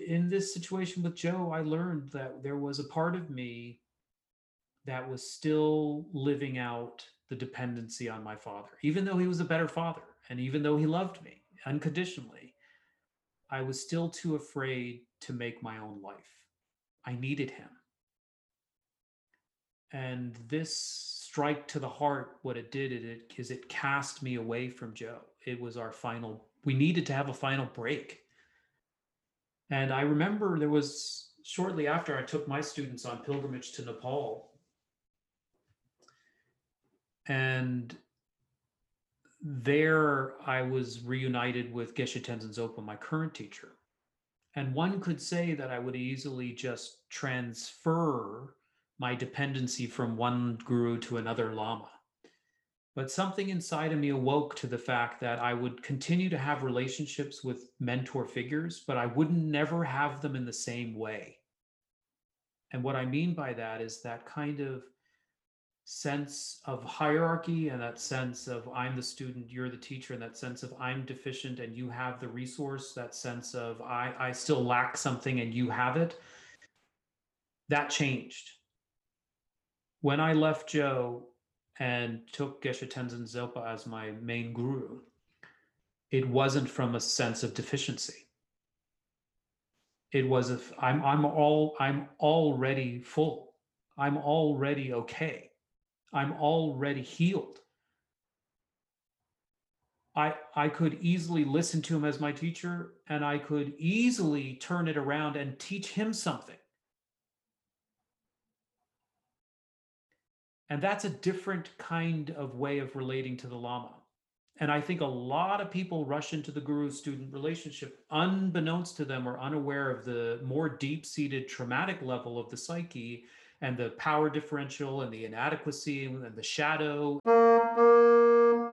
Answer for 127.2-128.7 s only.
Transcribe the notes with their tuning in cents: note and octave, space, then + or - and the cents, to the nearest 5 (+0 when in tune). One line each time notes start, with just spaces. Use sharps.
A#3 -15
A#3 +15